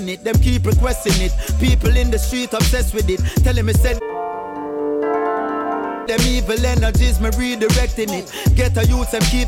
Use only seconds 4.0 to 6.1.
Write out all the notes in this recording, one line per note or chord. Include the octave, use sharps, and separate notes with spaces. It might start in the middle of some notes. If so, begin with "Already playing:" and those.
Already playing: D3 A#4 D5
F3
G2
D3
G2
F3 E4 G4
F4 A4
G2 D4 F4
A3 C4
G2 E4 G4
F4 A4
G2 G4 A#4
A4 C5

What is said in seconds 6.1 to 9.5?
them evil energies, me redirecting it. Get a youth and keep